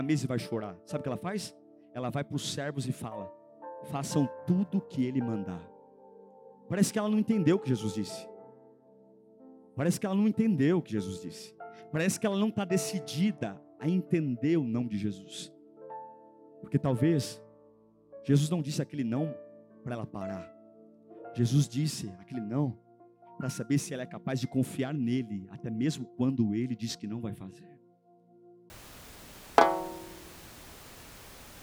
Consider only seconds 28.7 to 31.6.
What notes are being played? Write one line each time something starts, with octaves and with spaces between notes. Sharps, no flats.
E3 F#3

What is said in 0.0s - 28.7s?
mesa e vai chorar. Sabe o que ela faz? Ela vai para os servos e fala: façam tudo o que ele mandar. Parece que ela não entendeu o que Jesus disse. Parece que ela não entendeu o que Jesus disse. Parece que ela não está decidida a entender o não de Jesus. Porque talvez Jesus não disse aquele não para ela parar. Jesus disse aquele não para saber se ela é capaz de confiar nele, até mesmo quando ele diz que não vai fazer.